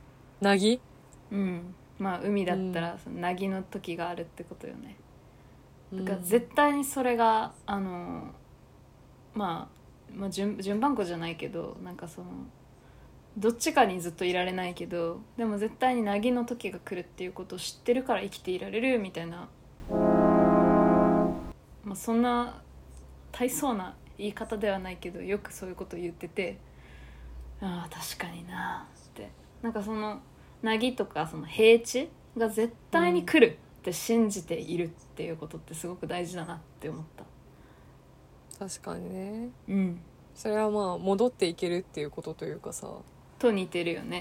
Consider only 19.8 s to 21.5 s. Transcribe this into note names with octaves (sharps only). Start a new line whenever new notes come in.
F3 G#3 C4 D#4 E4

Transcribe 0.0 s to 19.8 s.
なぎうんまあ海だったうらその凪の時があるってことよね。うん。だから絶対にそれがあのまあ、まあ、順順番こじゃないけどなんかそのどっちかにずっといられないけどでも絶対に凪の時が来るっていうことを知ってるから生きていられるみたいな、